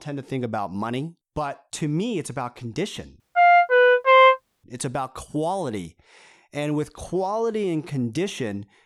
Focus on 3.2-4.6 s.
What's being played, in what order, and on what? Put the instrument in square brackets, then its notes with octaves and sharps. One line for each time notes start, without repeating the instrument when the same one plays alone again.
[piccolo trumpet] F5
B4
C5